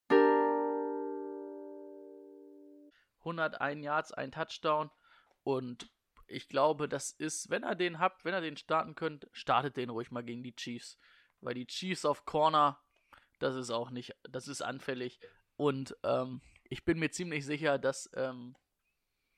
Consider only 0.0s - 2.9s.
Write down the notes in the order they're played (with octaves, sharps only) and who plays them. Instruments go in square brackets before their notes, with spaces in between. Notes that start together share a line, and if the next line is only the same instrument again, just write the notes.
[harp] D4 G4 A#4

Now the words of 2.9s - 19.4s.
101 Yards, ein Touchdown. Und ich glaube, das ist, wenn er den habt, wenn er den starten könnt, startet den ruhig mal gegen die Chiefs. Weil die Chiefs auf Corner, das ist auch nicht, das ist anfällig. Und ähm, ich bin mir ziemlich sicher, dass, ähm,